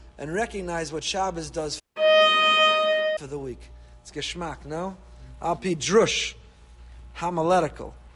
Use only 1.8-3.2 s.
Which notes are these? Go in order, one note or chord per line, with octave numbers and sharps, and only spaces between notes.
D#5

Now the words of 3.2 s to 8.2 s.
for the week. It's geschmack, no? Alpi drush, homiletical.